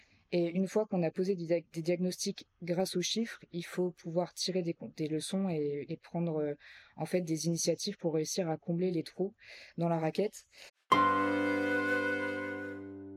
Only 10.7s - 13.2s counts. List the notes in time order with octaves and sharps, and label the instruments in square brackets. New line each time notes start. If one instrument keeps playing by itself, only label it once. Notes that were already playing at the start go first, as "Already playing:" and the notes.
[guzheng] G2 [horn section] B3 C5 [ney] B4 [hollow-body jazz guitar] C6